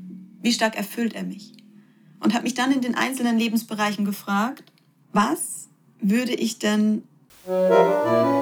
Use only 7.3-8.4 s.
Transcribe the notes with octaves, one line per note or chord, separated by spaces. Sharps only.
F#3
F3 G3 F4 A#4 E5
D4
A#2 E4 D5
C#4 B4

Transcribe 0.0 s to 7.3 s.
Wie stark erfüllt er mich? Und habe mich dann in den einzelnen Lebensbereichen gefragt, was würde ich denn